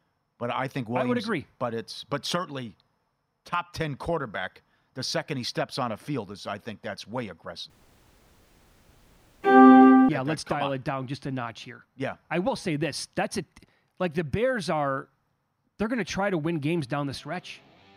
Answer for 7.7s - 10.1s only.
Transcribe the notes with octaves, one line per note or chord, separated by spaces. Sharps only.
C4 G4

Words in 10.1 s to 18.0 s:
Yeah, That- let's dial on. it down just a notch here. Yeah. I will say this. That's it. Like the Bears are, they're going to try to win games down the stretch.